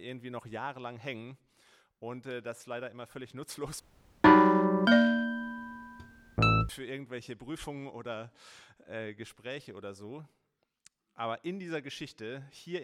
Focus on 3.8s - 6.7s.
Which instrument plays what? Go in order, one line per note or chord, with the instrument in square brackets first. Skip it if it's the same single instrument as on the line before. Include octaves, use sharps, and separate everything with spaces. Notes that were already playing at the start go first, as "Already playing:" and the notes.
[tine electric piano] F#3 G3 D5 [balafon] D#4 [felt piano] B5
[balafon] A#3 D5 [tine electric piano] G6
[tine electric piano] A1 E6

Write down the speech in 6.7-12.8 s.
für irgendwelche Prüfungen oder äh, Gespräche oder so. Aber in dieser Geschichte, hier